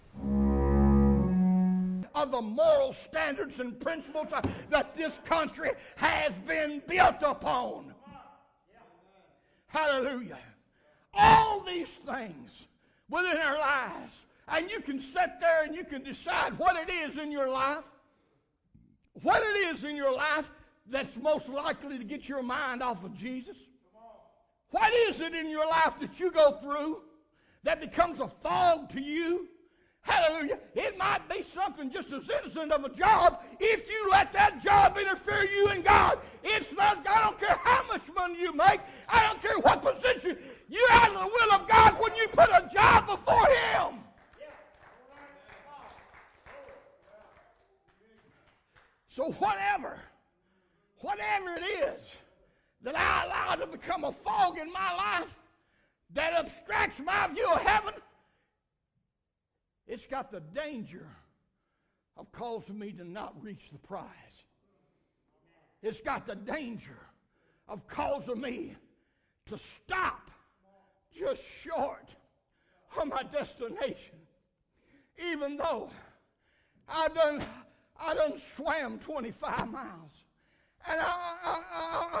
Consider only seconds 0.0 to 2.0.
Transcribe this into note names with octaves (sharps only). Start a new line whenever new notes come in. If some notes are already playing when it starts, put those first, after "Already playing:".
C#2
F#3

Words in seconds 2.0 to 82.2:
of the moral standards and principles that this country has been built upon. Hallelujah. All these things within our lives. And you can sit there and you can decide what it is in your life, what it is in your life that's most likely to get your mind off of Jesus. What is it in your life that you go through that becomes a fog to you? Hallelujah. It might be something just as innocent of a job if you let that job interfere you and God. It's not, I don't care how much money you make. I don't care what position. You're out of the will of God when you put a job before Him. So whatever, whatever it is that I allow to become a fog in my life that obstructs my view of heaven, it's got the danger of causing me to not reach the prize. It's got the danger of causing me to stop just short of my destination. Even though I done, I done swam 25 miles. And I,